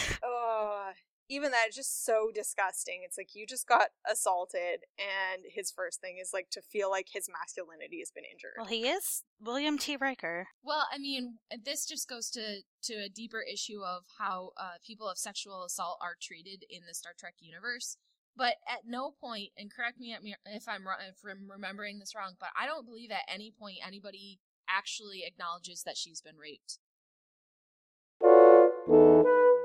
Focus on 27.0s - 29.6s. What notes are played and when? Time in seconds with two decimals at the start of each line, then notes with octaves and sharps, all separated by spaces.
28.23 F4 F#4 A4 B4 C#5 D5
28.89 E2 E3 B3 D#4 A4
29.25 B4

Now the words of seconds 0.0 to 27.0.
oh, even that is just so disgusting. It's like you just got assaulted, and his first thing is like to feel like his masculinity has been injured. Well, he is William T. Riker. Well, I mean, this just goes to to a deeper issue of how uh, people of sexual assault are treated in the Star Trek universe. But at no point, and correct me if I'm if I'm remembering this wrong, but I don't believe at any point anybody actually acknowledges that she's been raped